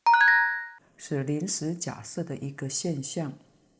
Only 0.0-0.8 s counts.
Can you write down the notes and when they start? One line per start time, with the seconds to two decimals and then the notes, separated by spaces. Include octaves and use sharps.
0.06 A#5
0.14 F#6
0.21 G#6
0.28 A#6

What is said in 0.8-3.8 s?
是临时假设的一个现象，